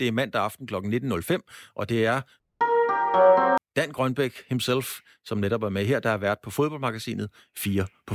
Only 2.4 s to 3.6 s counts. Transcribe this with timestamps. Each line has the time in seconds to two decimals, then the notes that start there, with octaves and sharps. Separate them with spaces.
2.61 A#4
2.89 G4
3.14 F#3
3.37 C4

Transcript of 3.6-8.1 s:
Dan Grønbæk himself, som netop er med her, der har været på fodboldmagasinet 4 på